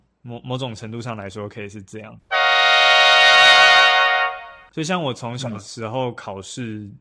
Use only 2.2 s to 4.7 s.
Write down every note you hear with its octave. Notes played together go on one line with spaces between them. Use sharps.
A#4 C#5 D#5 F5 F#5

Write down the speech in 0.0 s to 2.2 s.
某某种程度上来说，可以是这样。